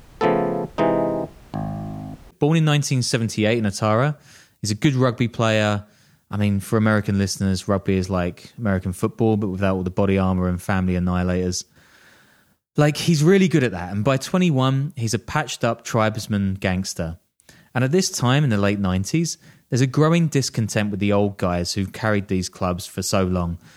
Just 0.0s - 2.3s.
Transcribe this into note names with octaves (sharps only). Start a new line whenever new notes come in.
C#3 F3 A3 B3 A4
C3 E3 G#3 D#4
G#1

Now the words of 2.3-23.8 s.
Born in 1978 in Otara, he's a good rugby player. I mean, for American listeners, rugby is like American football, but without all the body armor and family annihilators. Like, he's really good at that. And by 21, he's a patched up tribesman gangster. And at this time in the late 90s, there's a growing discontent with the old guys who've carried these clubs for so long